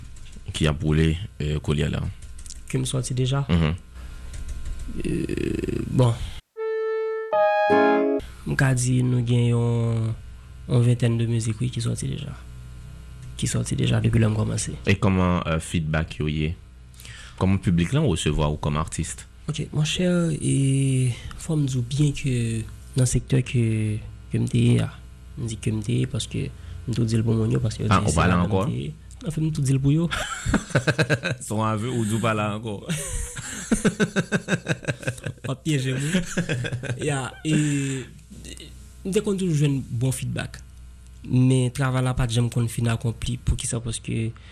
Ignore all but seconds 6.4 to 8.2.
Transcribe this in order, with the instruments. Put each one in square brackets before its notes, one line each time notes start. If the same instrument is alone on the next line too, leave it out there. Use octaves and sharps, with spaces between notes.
[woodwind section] A4
[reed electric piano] D#5 [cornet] G#5
[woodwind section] F#3 A3 F4 [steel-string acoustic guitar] C#4 E4 G#4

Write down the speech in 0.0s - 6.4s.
qui a brûlé euh, Colia là? Qui me sorti déjà? Mm Bon,